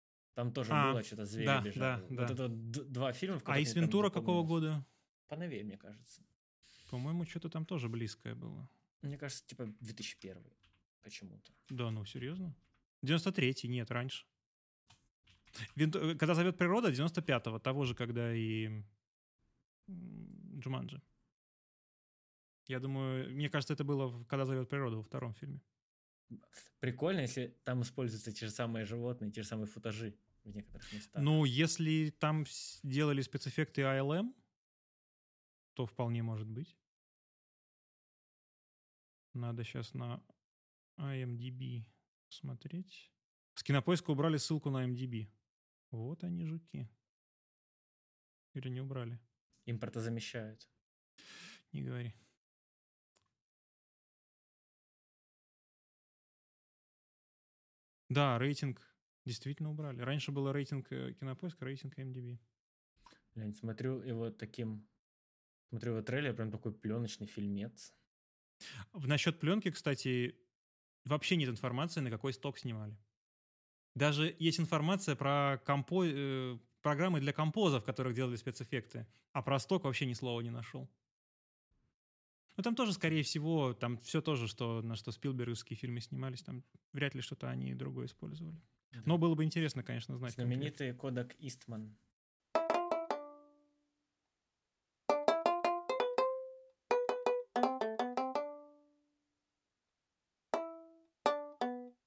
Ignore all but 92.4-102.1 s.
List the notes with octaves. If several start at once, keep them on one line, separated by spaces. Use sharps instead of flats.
E4
E4
F4
E4
D4
D4
E4
F4
F4
C5
B4
C5
B4
B4
B4
B3
C4
A3
B3
C4
D4
E4
D4
B3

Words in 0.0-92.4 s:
Там тоже А, было что-то звери да, бежали. да, Вот да. это два фильма, в А из Вентура какого года? Поновее, мне кажется. По-моему, что-то там тоже близкое было. Мне кажется, типа 2001 почему-то. Да, ну, серьезно? 93-й, нет, раньше. Венту- э, Когда зовет природа, 95-го, того же, когда и Джуманджи. Я думаю, мне кажется, это было, когда зовет природа во втором фильме. Прикольно, если там используются те же самые животные, те же самые футажи в некоторых местах. Ну, если там делали спецэффекты ALM, то вполне может быть. Надо сейчас на IMDb смотреть. С кинопоиска убрали ссылку на IMDb. Вот они, жуки. Или не убрали? Импортозамещают. Не говори. Да, рейтинг действительно убрали. Раньше было рейтинг э, кинопоиска, рейтинг IMDb. Блин, смотрю его таким... Смотрю его трейлер, прям такой пленочный фильмец. В насчет пленки, кстати, вообще нет информации, на какой сток снимали. Даже есть информация про компо... э, программы для композов, в которых делали спецэффекты, а про сток вообще ни слова не нашел. Ну, там тоже, скорее всего, там все то же, что, на что спилберговские фильмы снимались, там вряд ли что-то они другое использовали. Но было бы интересно, конечно, знать. Знаменитый Кодак Истман.